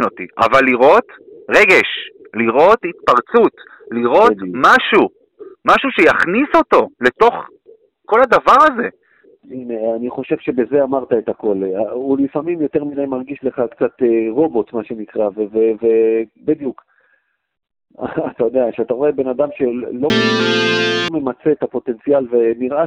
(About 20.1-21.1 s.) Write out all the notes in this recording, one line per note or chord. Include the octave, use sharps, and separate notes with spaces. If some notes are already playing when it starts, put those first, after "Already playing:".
Already playing: A#2 G3 A3 C4 G4
F3